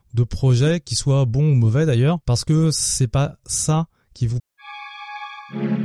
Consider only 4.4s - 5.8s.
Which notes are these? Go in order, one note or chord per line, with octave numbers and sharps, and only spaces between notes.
G#5 C#6 D6
C#3 F3 G#3 A3